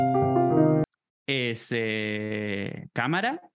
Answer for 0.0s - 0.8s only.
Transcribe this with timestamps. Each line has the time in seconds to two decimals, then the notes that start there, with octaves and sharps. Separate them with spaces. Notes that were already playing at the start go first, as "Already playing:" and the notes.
Already playing: C3 F5
0.14 G4
0.22 C3
0.36 F4
0.50 D#3
0.57 D#4